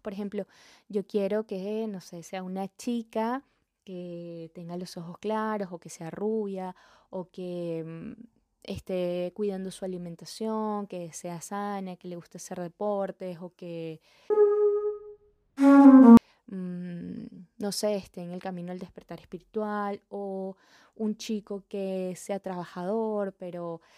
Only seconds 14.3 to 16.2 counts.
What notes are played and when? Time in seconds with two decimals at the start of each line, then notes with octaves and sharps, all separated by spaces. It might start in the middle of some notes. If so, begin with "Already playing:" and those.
Already playing: G#4
15.59 C#4
15.80 C#4
15.85 C4
16.01 A#3